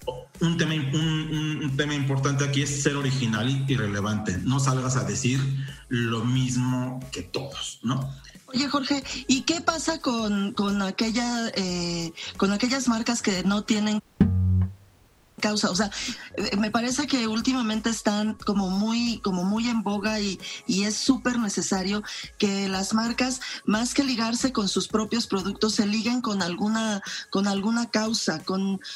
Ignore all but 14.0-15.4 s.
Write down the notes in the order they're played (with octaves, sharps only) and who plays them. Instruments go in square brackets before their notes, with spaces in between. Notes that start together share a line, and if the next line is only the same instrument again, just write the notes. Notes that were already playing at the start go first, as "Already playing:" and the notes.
[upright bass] F#2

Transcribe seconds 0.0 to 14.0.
un tema, un, tema importante aquí es ser original y relevante. No salgas a decir lo mismo que todos, ¿no? Oye, Jorge, ¿y qué pasa con, con, aquella, eh, con aquellas marcas que no tienen